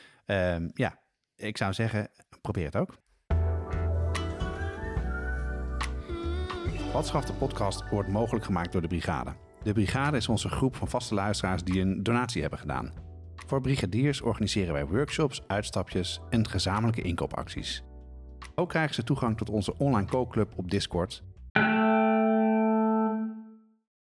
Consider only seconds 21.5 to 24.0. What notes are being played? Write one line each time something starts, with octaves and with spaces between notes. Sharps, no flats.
A3 G5 F#6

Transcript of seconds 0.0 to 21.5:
ehm, ja, ik zou zeggen, probeer het ook. Wat de podcast wordt mogelijk gemaakt door de Brigade. De Brigade is onze groep van vaste luisteraars die een donatie hebben gedaan. Voor brigadiers organiseren wij workshops, uitstapjes en gezamenlijke inkoopacties. Ook krijgen ze toegang tot onze online kookclub op Discord.